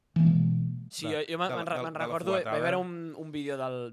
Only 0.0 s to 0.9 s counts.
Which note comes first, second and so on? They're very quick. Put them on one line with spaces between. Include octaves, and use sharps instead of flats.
E3 A#3 G#3 B2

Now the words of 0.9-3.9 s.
Sí, jo, jo me'n de- de- de la recordo, vaig veure un, un vídeo del,